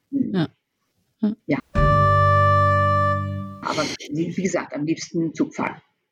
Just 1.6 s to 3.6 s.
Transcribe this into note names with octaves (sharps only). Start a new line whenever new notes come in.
G2 D3 D5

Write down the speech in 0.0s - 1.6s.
Mhm. Ja.